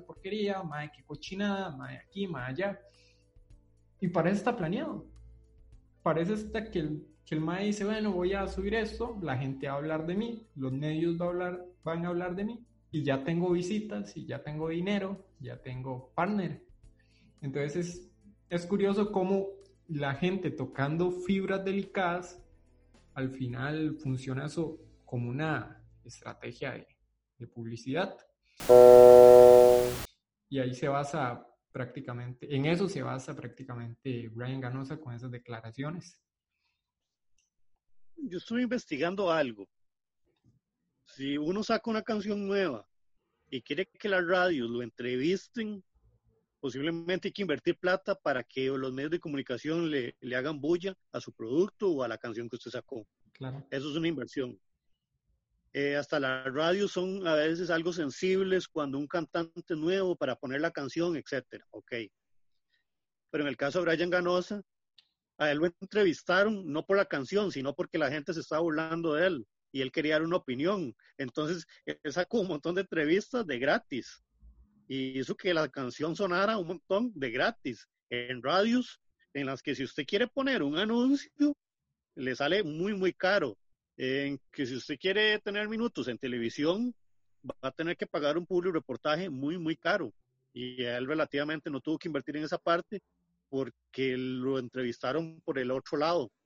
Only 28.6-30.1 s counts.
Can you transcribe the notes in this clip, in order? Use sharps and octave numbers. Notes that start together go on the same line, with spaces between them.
B2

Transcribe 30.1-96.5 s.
y ahí se basa prácticamente, en eso se basa prácticamente Brian Ganosa con esas declaraciones. Yo estoy investigando algo. Si uno saca una canción nueva y quiere que las radios lo entrevisten, posiblemente hay que invertir plata para que los medios de comunicación le, le hagan bulla a su producto o a la canción que usted sacó. Eso es una inversión. Eh, hasta las radios son a veces algo sensibles cuando un cantante nuevo para poner la canción, etcétera. Ok. Pero en el caso de Brian Ganosa, a él lo entrevistaron no por la canción, sino porque la gente se estaba burlando de él y él quería dar una opinión. Entonces, él sacó un montón de entrevistas de gratis y hizo que la canción sonara un montón de gratis en radios en las que si usted quiere poner un anuncio, le sale muy, muy caro. En que si usted quiere tener minutos en televisión, va a tener que pagar un público reportaje muy, muy caro. Y él relativamente no tuvo que invertir en esa parte porque lo entrevistaron por el otro lado,